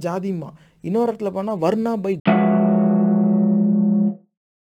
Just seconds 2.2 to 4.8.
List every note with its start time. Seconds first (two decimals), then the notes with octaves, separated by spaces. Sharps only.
2.27 F3 F#3 G#3 B4 E5 F#5